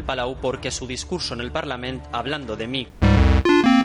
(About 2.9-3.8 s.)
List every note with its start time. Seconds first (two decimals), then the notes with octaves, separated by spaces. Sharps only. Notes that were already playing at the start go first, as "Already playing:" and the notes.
3.02 C#2 G#2 G3
3.17 C2 F2
3.45 D4 F4
3.64 A#3 C4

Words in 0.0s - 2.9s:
Palau porque su discurso en el Parlamento, hablando de mí